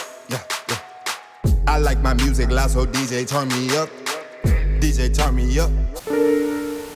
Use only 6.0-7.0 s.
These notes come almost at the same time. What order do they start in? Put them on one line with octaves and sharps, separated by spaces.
A4 D4 A#4